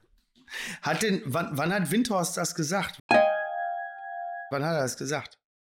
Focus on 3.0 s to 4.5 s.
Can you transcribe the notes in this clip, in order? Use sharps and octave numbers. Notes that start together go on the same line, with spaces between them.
D#5 F5 G5 G#5 G#6